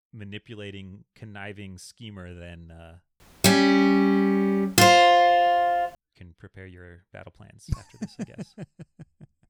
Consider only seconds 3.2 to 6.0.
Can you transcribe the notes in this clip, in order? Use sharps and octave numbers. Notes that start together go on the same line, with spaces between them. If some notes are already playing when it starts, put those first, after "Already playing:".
G3 C#4
F4 C5